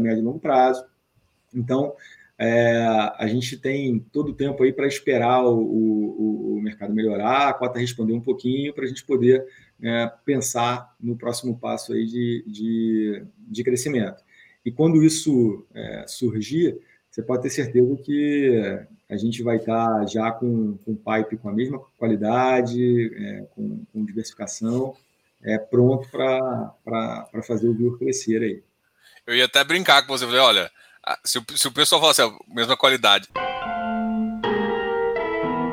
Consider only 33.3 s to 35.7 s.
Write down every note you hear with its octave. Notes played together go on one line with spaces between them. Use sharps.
C5 F#5 G5
A3 F5
G#3 A#3 G4 G#4 A#4
G4 A#4 A#5
E4 A4 E5
E3 B3 A#4